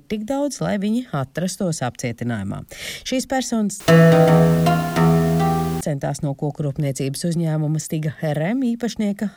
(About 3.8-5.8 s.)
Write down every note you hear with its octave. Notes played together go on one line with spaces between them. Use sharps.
E3
D#3
E2
F4
E2
G4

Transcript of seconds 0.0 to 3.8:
ir tik daudz, lai viņi atrastos apcietinājumā. Šīs personas